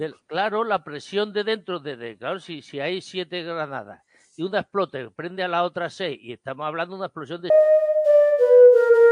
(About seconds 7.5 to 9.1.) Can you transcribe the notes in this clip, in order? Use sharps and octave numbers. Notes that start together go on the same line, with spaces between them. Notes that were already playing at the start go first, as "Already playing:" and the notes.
Already playing: D#5
D5
B4
A#4
A#4